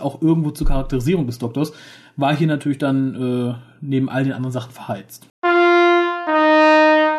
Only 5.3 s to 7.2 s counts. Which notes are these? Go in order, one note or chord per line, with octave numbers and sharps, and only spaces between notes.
F4
D#4